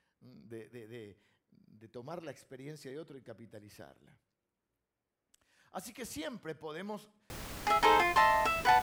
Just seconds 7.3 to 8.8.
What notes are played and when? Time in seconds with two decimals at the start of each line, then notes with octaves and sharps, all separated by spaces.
7.67 G#4 E5
7.83 D#4 G#4 A4 C5
8.00 F4
8.16 D#5 E5 A5 C6
8.45 E5
8.65 B4 F#5 A5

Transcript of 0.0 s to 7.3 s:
de, tomar la experiencia de otro y capitalizarla? Así que siempre podemos